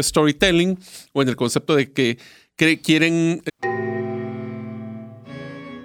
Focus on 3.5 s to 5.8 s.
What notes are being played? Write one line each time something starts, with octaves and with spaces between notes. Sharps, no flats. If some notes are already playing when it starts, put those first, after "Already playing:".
A2 C3 E3 F#4 G4 A#4 G5 A#6
E2 C#3 C#5